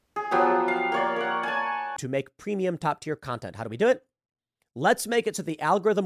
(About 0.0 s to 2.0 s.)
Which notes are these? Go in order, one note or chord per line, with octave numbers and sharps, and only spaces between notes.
G#4
F3 F#3 B3 G4
F5
A#3 C#5 D5
A#4 F#5
G#5 A5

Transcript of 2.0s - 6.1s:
to make premium top tier content. How do we do it? Let's make it so the algorithm